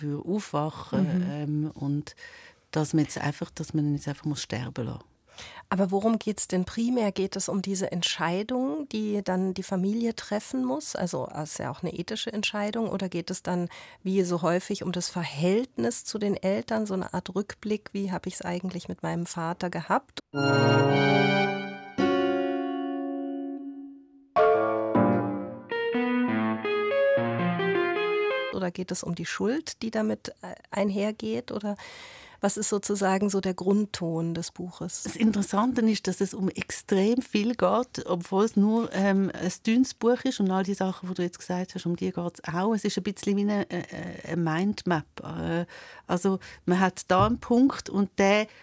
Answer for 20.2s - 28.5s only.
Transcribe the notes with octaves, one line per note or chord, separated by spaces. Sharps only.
A#2 C#3 D#4 F6
G3 F#5 G5
C#4 F4 F#4
A4 D#5 F5 C#6 D6 F6
A2
G2 A#2 F3 B5
A#4
B3
A2
G#4
C#5
A#2
F3
G4
F4
G#4
C5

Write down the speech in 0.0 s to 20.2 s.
aufwachen mhm. ähm, und dass man jetzt einfach, dass man jetzt einfach muss sterben lassen. Aber worum geht es denn primär? Geht es um diese Entscheidung, die dann die Familie treffen muss? Also das ist ja auch eine ethische Entscheidung. Oder geht es dann, wie so häufig, um das Verhältnis zu den Eltern, so eine Art Rückblick, wie habe ich es eigentlich mit meinem Vater gehabt?